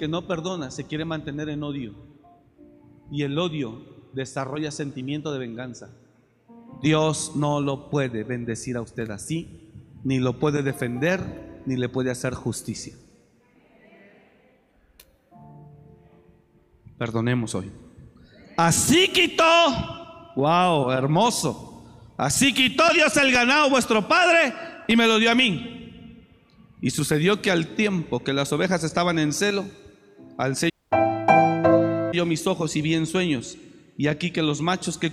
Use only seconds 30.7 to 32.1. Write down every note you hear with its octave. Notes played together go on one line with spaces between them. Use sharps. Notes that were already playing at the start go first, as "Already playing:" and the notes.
A2 E5 G5
E3 E5 G5
A2 C5 E5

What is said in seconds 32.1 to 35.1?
yo mis ojos y vi en sueños, y aquí que los machos que